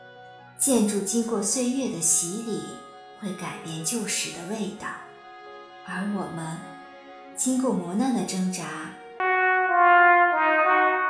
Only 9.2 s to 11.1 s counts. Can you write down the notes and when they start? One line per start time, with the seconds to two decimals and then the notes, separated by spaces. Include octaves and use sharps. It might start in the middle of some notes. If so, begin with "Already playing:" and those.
Already playing: F#4
9.69 F4
10.32 D#4
10.64 F#4